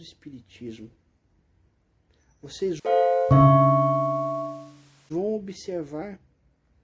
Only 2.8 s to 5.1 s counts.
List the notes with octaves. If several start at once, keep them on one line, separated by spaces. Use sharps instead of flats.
A4 C5 F5
C#3 D4 E5 C#6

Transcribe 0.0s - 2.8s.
Espiritismo. Vocês